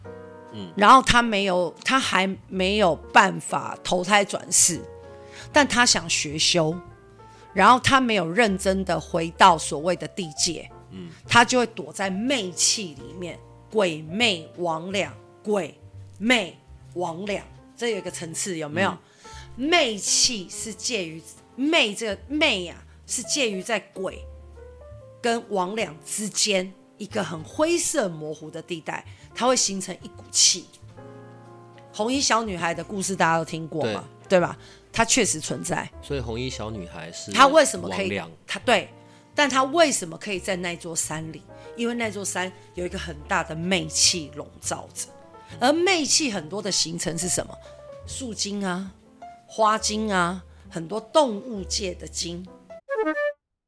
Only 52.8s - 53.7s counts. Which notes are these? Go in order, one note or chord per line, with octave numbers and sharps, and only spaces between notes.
C#5
A4
D#4
D5